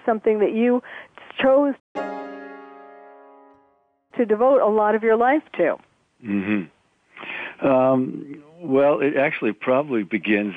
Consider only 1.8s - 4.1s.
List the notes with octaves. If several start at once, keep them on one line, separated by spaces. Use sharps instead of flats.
G3 C#4 G#4 C#5 D#5 F5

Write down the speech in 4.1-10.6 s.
to devote a lot of your life to. Mm-hmm. Um, well, it actually probably begins